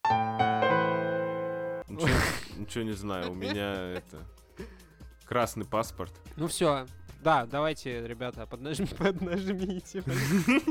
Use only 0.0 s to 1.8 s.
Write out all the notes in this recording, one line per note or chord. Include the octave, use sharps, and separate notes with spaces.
A5
A2 G5
A2 F#5
C5
E3 B4